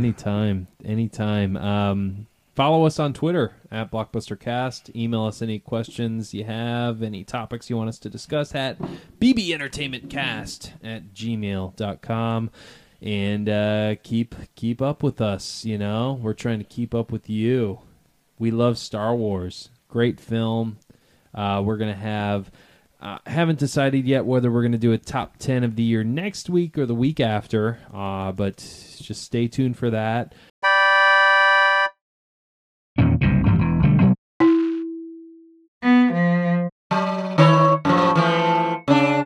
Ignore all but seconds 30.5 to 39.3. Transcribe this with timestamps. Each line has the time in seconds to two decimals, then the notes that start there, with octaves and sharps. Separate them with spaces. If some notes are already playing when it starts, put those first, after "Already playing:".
30.63 D5 G5 B5
32.98 E2 A#2 D#3 C#4
33.21 F#1 C2 G2 C3
33.46 A1 G2 F3 G3
33.59 E1 E3
33.83 B1 D3 G3 A3
34.00 B2 F#3 G#3 B3
34.40 E4
35.83 B3
36.13 F3
36.91 F#3
37.38 D#3 E4 C#5
37.85 F#2 A2 F3
38.15 E3 F3 A3
38.88 C#3 D4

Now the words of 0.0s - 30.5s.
Anytime, anytime. Um, follow us on Twitter at BlockbusterCast. Email us any questions you have, any topics you want us to discuss at BBEntertainmentCast at gmail.com. And uh, keep keep up with us. You know, we're trying to keep up with you. We love Star Wars. Great film. Uh, we're gonna have. Uh, haven't decided yet whether we're going to do a top 10 of the year next week or the week after, uh, but just stay tuned for that.